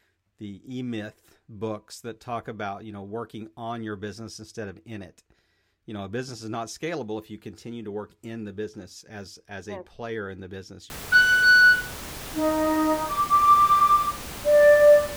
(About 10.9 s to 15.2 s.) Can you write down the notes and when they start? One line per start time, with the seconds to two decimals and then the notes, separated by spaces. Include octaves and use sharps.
11.12 F#6
12.34 D#4
13.07 D6
13.27 D6
14.45 D5